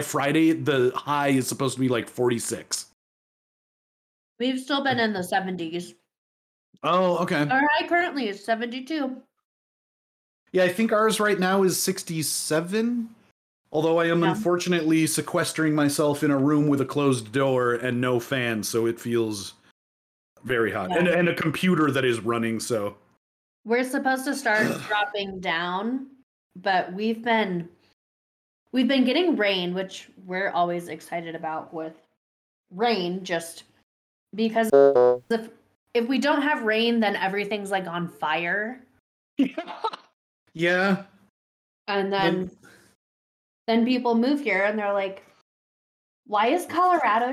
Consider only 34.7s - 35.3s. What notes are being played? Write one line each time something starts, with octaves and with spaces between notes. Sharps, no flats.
C#3
B2